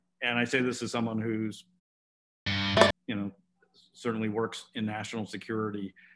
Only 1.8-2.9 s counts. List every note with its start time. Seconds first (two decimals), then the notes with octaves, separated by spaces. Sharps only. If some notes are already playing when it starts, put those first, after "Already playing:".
2.47 G2
2.77 G2 A3 D5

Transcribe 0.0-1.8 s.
and I say this as someone who's